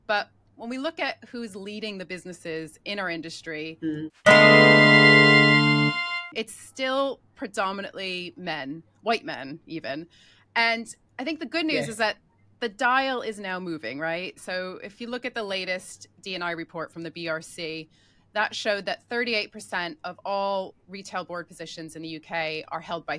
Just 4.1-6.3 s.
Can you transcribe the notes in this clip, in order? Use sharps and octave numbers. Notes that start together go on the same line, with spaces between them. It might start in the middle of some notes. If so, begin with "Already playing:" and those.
D3 G#3 A3 B3 D#5 F5 C6 B6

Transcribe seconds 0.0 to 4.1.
But when we look at who's leading the businesses in our industry, mm.